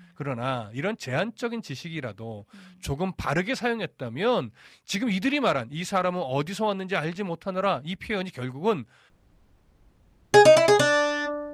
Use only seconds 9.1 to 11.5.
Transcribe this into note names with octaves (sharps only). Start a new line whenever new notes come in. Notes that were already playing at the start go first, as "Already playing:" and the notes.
G#4
D#4
E4
G#4
D4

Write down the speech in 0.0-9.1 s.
그러나 이런 제한적인 지식이라도 조금 바르게 사용했다면 지금 이들이 말한 이 사람은 어디서 왔는지 알지 못하느라 이 표현이 결국은